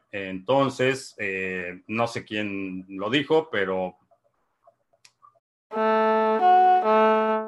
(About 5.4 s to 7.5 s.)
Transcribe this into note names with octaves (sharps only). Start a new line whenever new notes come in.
A3
F#4
A3